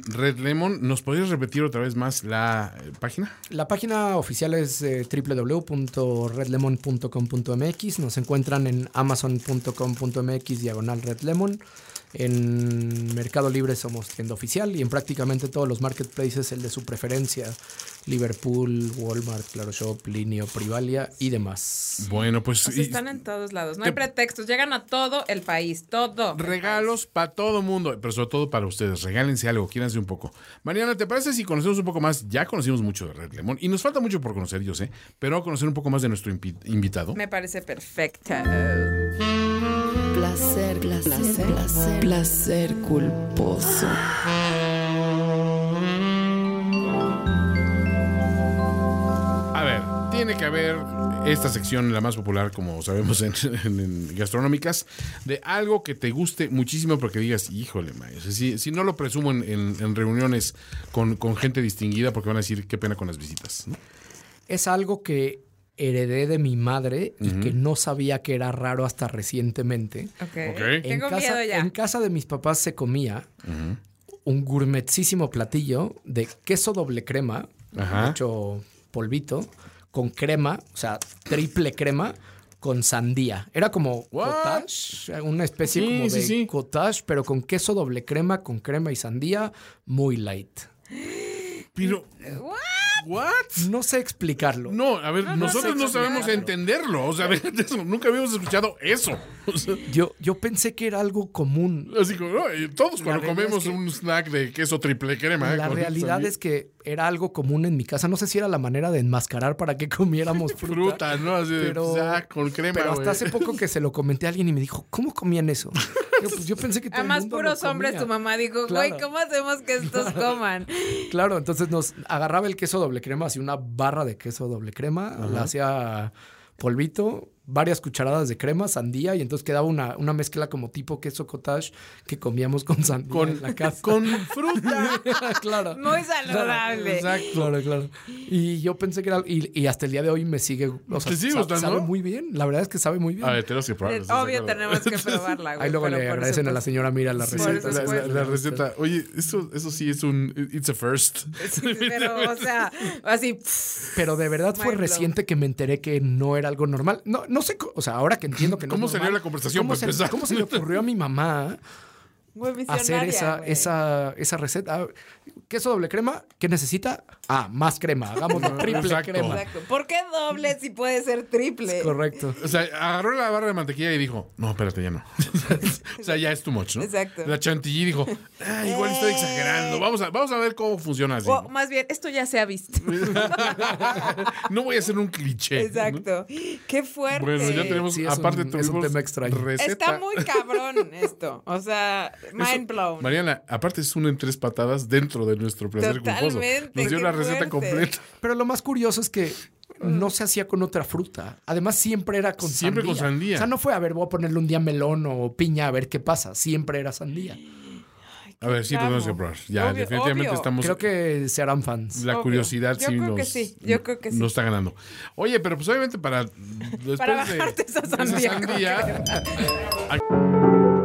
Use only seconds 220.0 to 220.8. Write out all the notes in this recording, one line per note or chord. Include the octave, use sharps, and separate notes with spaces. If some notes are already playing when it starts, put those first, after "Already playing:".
Already playing: A4
F#2 C#3 F#3
A4
F#2 C#3 F#3 G4
A4
B4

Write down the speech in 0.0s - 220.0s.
Red Lemon. ¿Nos podrías repetir otra vez más la eh, página? La página oficial es eh, www.redlemon.com.mx. Nos encuentran en amazon.com.mx diagonal redlemon. En Mercado Libre somos tienda oficial y en prácticamente todos los marketplaces el de su preferencia. Liverpool, Walmart, Claro Shop, Linio, Privalia y demás. Bueno, pues y- están en todos lados. No hay Te- pretextos. Llegan a todo el país. Todo. regalos para todo mundo, pero sobre todo para ustedes. Regálense algo, quírense un poco. Mariana, ¿te parece si conocemos un poco más? Ya conocimos mucho de Red Lemon y nos falta mucho por conocer, yo sé, pero conocer un poco más de nuestro invitado. Me parece perfecto. Placer, placer, placer, placer culposo. A ver, tiene que haber esta sección, la más popular, como sabemos en, en- en gastronómicas, de algo que te guste muchísimo porque digas, híjole, ma, o sea, si, si no lo presumo en, en- en reuniones con, con gente distinguida porque van a decir qué pena con las visitas. ¿no? Es algo que heredé de mi madre y que no sabía que era raro hasta recientemente. Ok. Ok. En Tengo casa, miedo ya. en casa de mis papás se comía un gourmetísimo platillo de queso doble crema, Ajá. hecho polvito, con crema, o sea, triple crema, con sandía. Era como What? cottage, una especie Sí, como sí, de sí. cottage, pero con queso doble crema, con crema y sandía, muy light. Pero. ¿What? No sé explicarlo. No, a ver, nosotros no sé sabemos entenderlo. O sea, eso, nunca habíamos escuchado eso. O sea, Yo, yo pensé que era algo común. así como, no, todos La cuando comemos es que- un snack de queso triple crema. La realidad es que era algo común en mi casa. No sé si era la manera de enmascarar para que comiéramos fruta. Fruta, ¿no? Así de, Pero, pues, con crema. pero hasta hace poco que se lo comenté a alguien y me dijo, ¿cómo comían eso? Yo, pues, yo pensé que todo el Además, mundo puros lo hombres, tu mamá dijo, Claro. güey, ¿cómo hacemos que estos coman? Claro, entonces nos agarraba el queso doble crema, así una barra de queso doble crema, la hacía polvito, varias cucharadas de crema, sandía, y entonces quedaba una, una mezcla como tipo queso cottage que comíamos con sandía Con, en la casa. con fruta. claro. Muy saludable. Exacto. Claro, claro. Y yo pensé que era. Y, y hasta el día de hoy me sigue. O sea, ¿Te sigue sa- gustando? Sabe muy bien. La verdad es que sabe muy bien. A ver, tenemos que probarlo. ¿estás de Obvio tenemos que probarla, güey. Ahí luego le agradecen a la señora Mira la Sí, receta. La, la- supuesto. la receta. Oye, esto, eso sí es un. It's a first. Sí, pero, o sea, así. pff, Pero de verdad fue reciente que me enteré que no era algo normal. No, no sé, o sea, ahora que entiendo que no ¿Cómo normal, la conversación, ¿Cómo para se, empezar? cómo se le ocurrió a mi mamá Muy hacer esa, esa, esa receta? Ah, ¿Queso doble crema? ¿Qué necesita? Ah, más crema. Hagamos triple Exacto. crema. Exacto. ¿Por qué doble si puede ser triple? Correcto. O sea, agarró la barra de mantequilla y dijo, no, espérate, ya no. o sea, ya es too much, ¿no? Exacto. La chantilly dijo, ah, igual estoy exagerando. Vamos a, vamos a ver cómo funciona así. O más bien, esto ya se ha visto. no voy a hacer un cliché. ¿no? Exacto. Qué fuerte. Bueno, ya tenemos, Sí, es aparte un- es un tuvimos tema extraño. receta. Está muy cabrón esto. O sea, mind blown. Mariana, aparte es una en tres patadas dentro de nuestro placer culposo. Nos dio la receta fuerte. completa. Pero lo más curioso es que no se hacía con otra fruta. Además, siempre era con Siempre sandía. con sandía. O sea, no fue a ver, voy a ponerle un día melón o piña a ver qué pasa. Siempre era sandía. A ver, sí, tenemos que Amo. probar. Ya, Obvio, definitivamente obvio. estamos. Creo que se harán fans. La Obvio. curiosidad Yo sí creo nos, que sí, yo creo que sí. nos está ganando. Oye, pero pues obviamente para después Para de bajarte esa sandía, sandía, hay